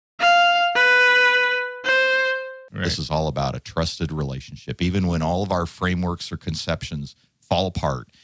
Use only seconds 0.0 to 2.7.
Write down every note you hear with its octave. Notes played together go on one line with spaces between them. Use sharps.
F5
B4
C5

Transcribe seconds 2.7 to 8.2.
Right. This is all about a trusted relationship, even when all of our frameworks or conceptions fall apart.